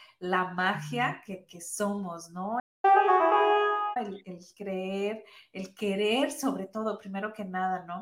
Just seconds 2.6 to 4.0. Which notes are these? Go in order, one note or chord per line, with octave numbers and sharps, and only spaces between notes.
G4
G#4
F#4
E4
G#4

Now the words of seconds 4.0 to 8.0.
El, creer, el querer sobre todo, primero que nada, ¿no?